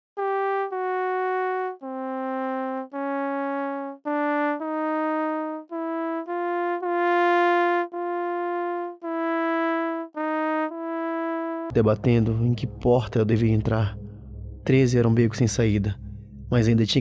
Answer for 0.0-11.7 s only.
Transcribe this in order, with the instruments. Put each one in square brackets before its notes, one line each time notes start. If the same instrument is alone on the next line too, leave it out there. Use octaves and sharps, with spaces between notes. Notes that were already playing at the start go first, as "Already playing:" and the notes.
[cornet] G4
F#4
C4
C#4
D4
D#4
E4
F4
F4
F4
E4
D#4
E4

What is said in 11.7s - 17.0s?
debatendo em que porta eu devia entrar. Treze era um beco sem saída, mas ainda tinha